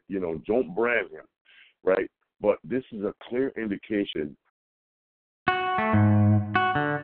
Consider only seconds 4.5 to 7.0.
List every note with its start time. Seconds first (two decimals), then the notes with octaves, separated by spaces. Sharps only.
5.48 F#4
5.78 A3
5.93 G#2
6.55 F#4
6.75 D3